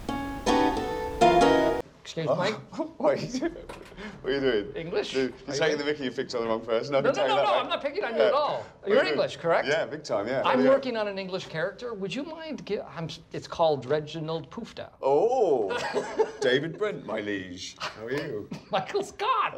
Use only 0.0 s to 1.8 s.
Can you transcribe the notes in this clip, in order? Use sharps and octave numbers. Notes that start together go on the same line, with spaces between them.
C#4
C#4 D#4 F#4 G4 A4 B4
A4
F#2 E3 F4 A#4 F5
C#4 E4 F#4 A#4 B4 D#5